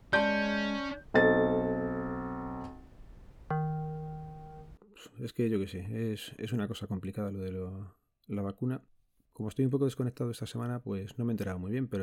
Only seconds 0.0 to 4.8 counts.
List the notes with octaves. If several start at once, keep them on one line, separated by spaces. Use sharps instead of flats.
G#3 C#4 D5 A5 C6 G6
B1 C4 A4 A6
D#3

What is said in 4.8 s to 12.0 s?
es que yo qué sé, es, una cosa complicada lo de la vacuna. Como estoy un poco desconectado esta semana, pues no me he enterado muy bien, pero